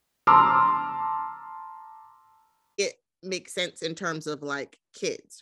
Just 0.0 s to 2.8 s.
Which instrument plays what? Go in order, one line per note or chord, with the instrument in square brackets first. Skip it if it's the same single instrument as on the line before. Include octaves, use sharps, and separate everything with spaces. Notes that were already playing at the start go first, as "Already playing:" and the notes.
[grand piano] A5 A#5 C6 D6 E6 F6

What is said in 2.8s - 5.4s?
it make sense in terms of like kids